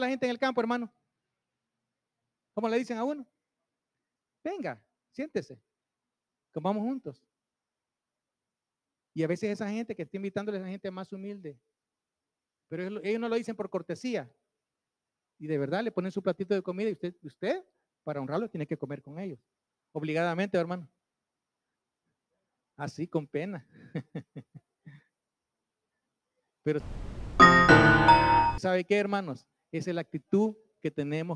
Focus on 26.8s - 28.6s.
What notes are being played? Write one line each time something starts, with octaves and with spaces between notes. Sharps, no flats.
C3 F3 D#6 A#6
D2 A2 D#3 F#6
A#5